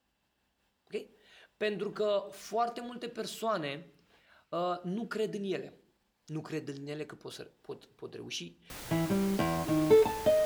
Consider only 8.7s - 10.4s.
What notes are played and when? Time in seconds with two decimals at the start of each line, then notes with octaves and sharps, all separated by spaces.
8.91 E3
9.10 G3
9.39 E2
9.68 D#3
9.90 A4
10.05 A5
10.26 D#5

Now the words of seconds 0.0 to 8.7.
Ok? Pentru că foarte multe persoane uh, nu cred în ele. Nu cred în ele că pot, să, pot, pot reuși,